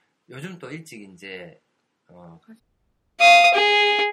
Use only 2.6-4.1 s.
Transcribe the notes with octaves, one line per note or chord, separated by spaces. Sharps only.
F5 D#6
G#4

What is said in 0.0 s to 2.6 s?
요즘 또 일찍 이제 어,